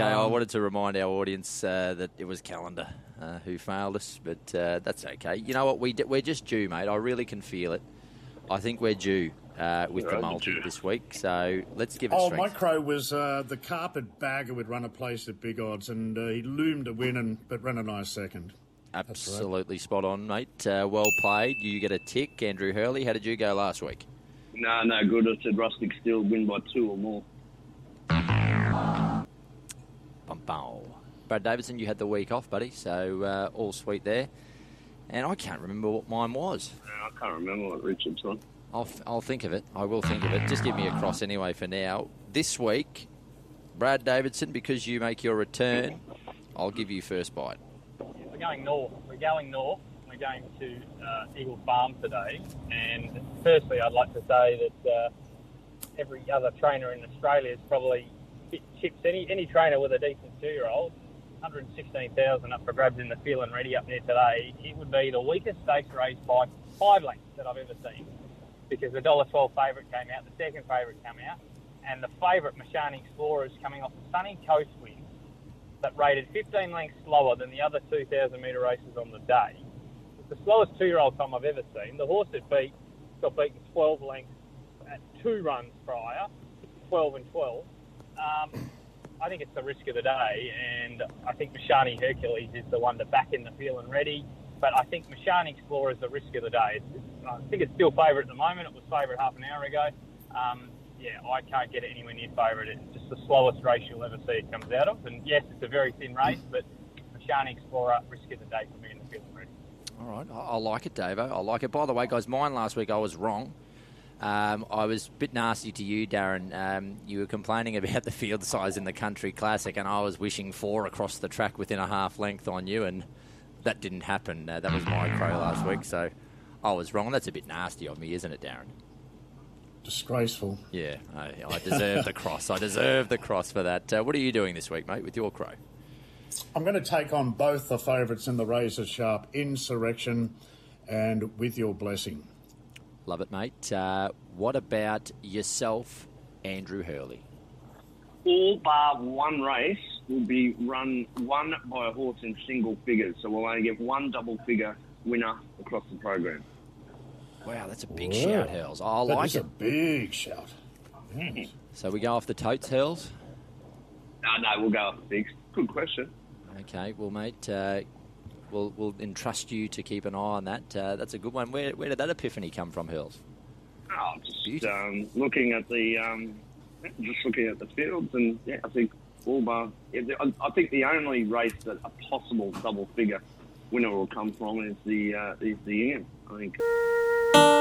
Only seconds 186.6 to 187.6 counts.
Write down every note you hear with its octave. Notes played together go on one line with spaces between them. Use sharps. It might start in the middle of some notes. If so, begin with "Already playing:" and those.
Already playing: A#4
D4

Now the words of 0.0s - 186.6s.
I Um, wanted to remind our audience uh, that it was Calendar uh, who failed us, but uh, that's okay. You know what? We d- we're just due, mate. I really can feel it. I think we're due uh, with the Right, multi this week, so let's give it Oh, my strength. crow was uh, the carpet bagger would run a place at big odds, and uh, he loomed to win, and but ran a nice second. Absolutely spot on, mate. Uh, well played. You get a tick, Andrew Hurley. How did you go last week? No, no good. I said Rustic Steel win by two or more. Bum, bum. Brad Davidson, you had the week off, buddy, so uh, all sweet there. and I can't remember what mine was. I can't remember what Richard's on. I'll, f- I'll think of it. I will think of it. Just give me a cross anyway for now. This week, Brad Davidson, because you make your return, I'll give you first bite. We're going north. We're going north. We're going to uh, Eagle Farm today. And firstly, I'd like to say that uh, every other trainer in Australia is probably bit chips. Any any trainer with a decent two-year-old, 116,000 up for grabs in the field and ready up there today. It would be the weakest stakes race by five lengths that I've ever seen. Because the dollar twelve favourite came out, the second favourite came out, and the favourite Mashani Explorer is coming off a sunny coast wind that rated 15 lengths slower than the other 2,000 metre races on the day. It's the slowest two-year-old time I've ever seen. The horse it beat got beaten 12 lengths at two runs prior, 12 and 12. Um, I think it's the risk of the day, and I think Mashani Hercules is the one to back in the field and ready. But I think Mashani Explorer is the risk of the day. It's, I think it's still favourite at the moment. It was favourite half an hour ago. Um, yeah, I can't get it anywhere near favourite. It's just the slowest race you'll ever see it comes out of. And yes, it's a very thin race, but Mashani Explorer, risk of the day for me in the field and ready. All right, I, I like it, Davo. I like it. By the way, guys, mine last week I was wrong. Um, I was a bit nasty to you, Darren. Um, you were complaining about the field size in the Country Classic, and I was wishing four across the track within a half length on you, and that didn't happen. Uh, that was my crow last week, so I was wrong. That's a bit nasty of me, isn't it, Darren? Disgraceful. Yeah, I, I deserve the cross. I deserve the cross for that. Uh, what are you doing this week, mate, with your crow? I'm going to take on both the favourites in the Razor Sharp Insurrection and with your blessing. Love it, mate. Uh, what about yourself, Andrew Hurley? All bar one race will be run one by a horse in single figures, so we'll only get one double figure winner across the program. Wow, that's a big Whoa. shout, Hells. I That like is it. a big shout. Yes. So we go off the totes, Hells? No, no, we'll go up six. Good question. Okay, well, mate, uh, we'll, we'll entrust you to keep an eye on that. Uh, that's a good one. Where, where did that epiphany come from, Hills? Oh, just um, looking at the um, just looking at the fields, and yeah, I think all. Yeah, the- I, I think the only race that a possible double figure winner will come from is the uh, is the Ingham. I think.